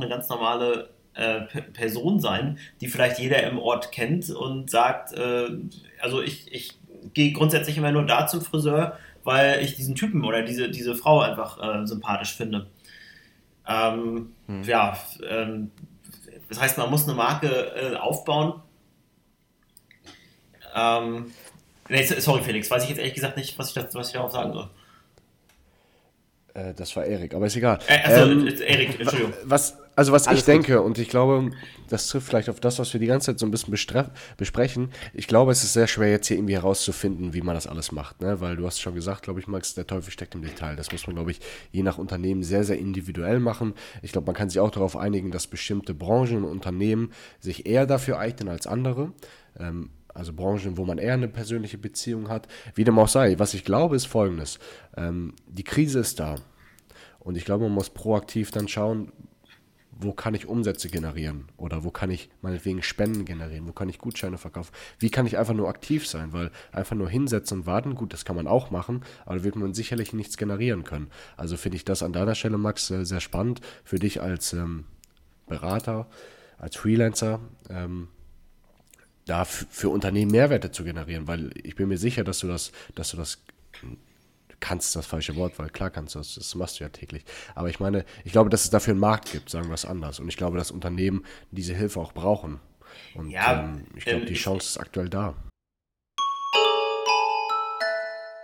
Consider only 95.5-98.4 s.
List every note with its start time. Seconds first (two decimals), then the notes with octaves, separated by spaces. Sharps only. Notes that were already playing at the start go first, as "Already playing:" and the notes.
96.18 C#6
96.53 G#4 A4 C#5 D#5 G#5 A#5
96.65 D6
97.06 G#5 A5 B5
97.50 E6
97.81 E5 F#6 A6